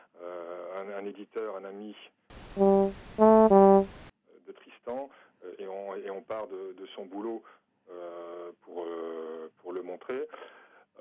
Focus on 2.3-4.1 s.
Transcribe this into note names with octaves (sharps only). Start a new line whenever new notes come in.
G3
A3
G3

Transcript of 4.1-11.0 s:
de Tristan, euh, et, on, part de, son boulot euh, pour, euh, pour le montrer.